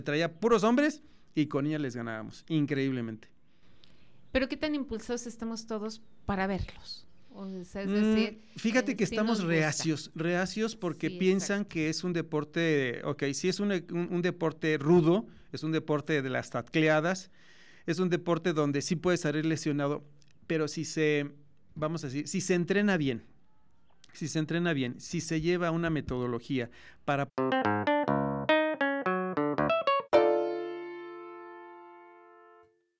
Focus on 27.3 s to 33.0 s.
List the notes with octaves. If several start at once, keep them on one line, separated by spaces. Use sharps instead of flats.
C3
C4
G#2
D4
C#2
D#4
C#4
F#3
D3
D2
E5
C#5
D3 D#4 F4 A4 D5